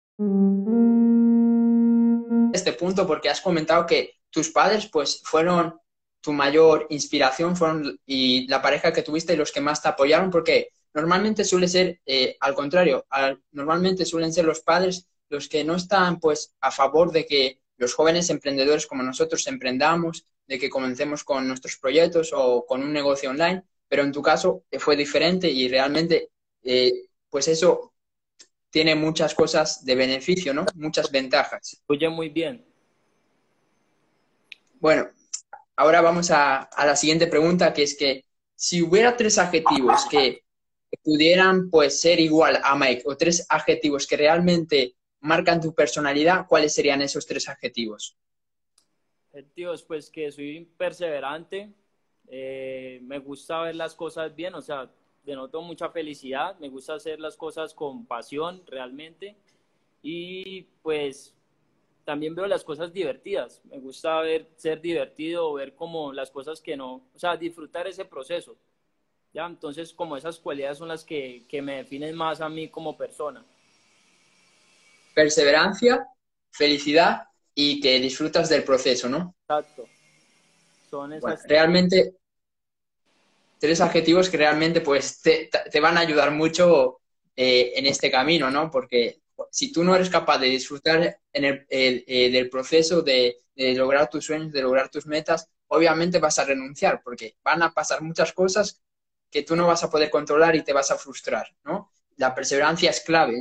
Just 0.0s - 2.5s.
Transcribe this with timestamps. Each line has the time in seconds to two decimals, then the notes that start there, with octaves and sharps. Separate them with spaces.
0.19 G#3
0.27 G3
0.66 A3
0.72 A#3
2.29 A#3